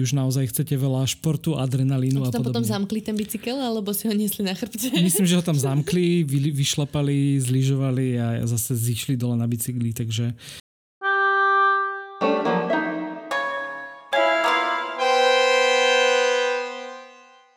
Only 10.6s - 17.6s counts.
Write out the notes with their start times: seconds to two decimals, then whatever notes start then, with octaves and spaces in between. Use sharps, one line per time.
11.04 G4
12.21 G3 A3 C#4 D4
12.45 F3 F#3 A#3
12.70 D#4 E5
13.31 C#3 C#5
14.13 E4 C#5 E5 F5 G#5
14.44 A#3 B3 F4
14.99 B3 C5 G5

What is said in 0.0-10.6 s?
už naozaj chcete veľa športu, adrenalínu a, a tam podobne. potom zamkli ten bicykel, alebo si ho niesli na chrbte? Myslím, že ho tam zamkli, vy, vyšlapali, zlyžovali a zase zišli dole na bicykli, takže,